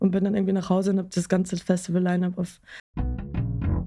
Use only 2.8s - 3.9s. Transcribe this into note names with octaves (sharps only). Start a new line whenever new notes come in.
B1 B3
C#2
A#1 C#3
F1 C#2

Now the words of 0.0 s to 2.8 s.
Und bin dann irgendwie nach Hause und habe das ganze Festival-Line-Up auf,